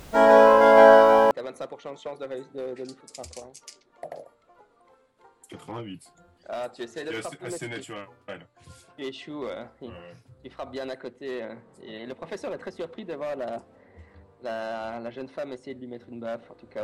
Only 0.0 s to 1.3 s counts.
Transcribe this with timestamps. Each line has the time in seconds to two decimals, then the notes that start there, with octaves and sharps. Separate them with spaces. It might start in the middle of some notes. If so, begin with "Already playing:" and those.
0.13 A3 C#4 E4 A#4
0.28 B4
0.45 C5
0.60 F5
0.77 G5
0.92 F#5
1.09 G5